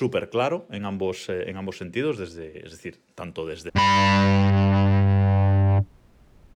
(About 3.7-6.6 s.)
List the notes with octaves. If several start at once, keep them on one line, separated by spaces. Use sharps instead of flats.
G2 B5